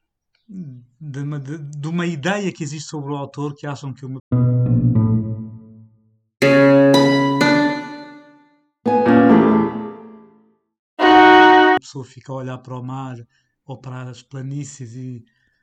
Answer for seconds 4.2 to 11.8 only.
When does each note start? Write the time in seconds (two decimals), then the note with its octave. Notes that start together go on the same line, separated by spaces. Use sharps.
4.32 B2
4.66 A#1
4.95 A2
6.42 C#3
6.94 B5
7.41 D4
8.86 B3 G#5
9.06 A#2 C#4
9.29 E2 A3 G4 G#4
11.00 D#4 F#4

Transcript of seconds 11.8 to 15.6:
pessoa fica a olhar para o mar ou para as planícies e